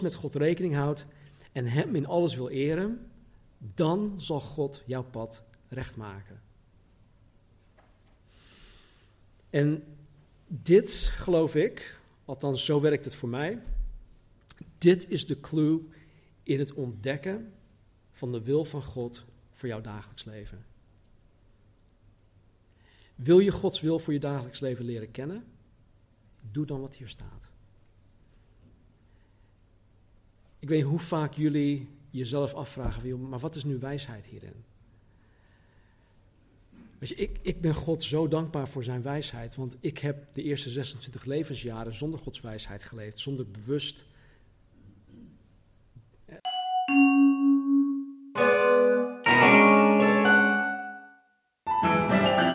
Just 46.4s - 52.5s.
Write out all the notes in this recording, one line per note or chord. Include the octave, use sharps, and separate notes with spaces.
F#5
C#4
G#3 B3 D5
B2 D#3 E4 A#4
G#3 C#4 D4 A#4
A4 C#5
F#5
A5 B5
G#2 E3 E6 D7
D#1
G2 G3 C5 D5 E5 B6
G5 F7
C3 F3 E4 D5 G6 F#7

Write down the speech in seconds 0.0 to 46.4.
met God rekening houdt en Hem in alles wil eren, dan zal God jouw pad recht maken. En dit geloof ik, althans zo werkt het voor mij, dit is de clue in het ontdekken van de wil van God voor jouw dagelijks leven. Wil je Gods wil voor je dagelijks leven leren kennen? Doe dan wat hier staat. Ik weet hoe vaak jullie jezelf afvragen, maar wat is nu wijsheid hierin? Weet je, ik, ik ben God zo dankbaar voor zijn wijsheid, want ik heb de eerste 26 levensjaren zonder Gods wijsheid geleefd, zonder bewust eh,